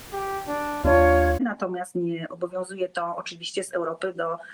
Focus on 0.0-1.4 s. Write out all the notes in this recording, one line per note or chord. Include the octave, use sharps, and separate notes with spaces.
G4
D4
D#2 D4 F4 C#5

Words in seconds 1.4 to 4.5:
natomiast nie obowiązuje to oczywiście z Europy do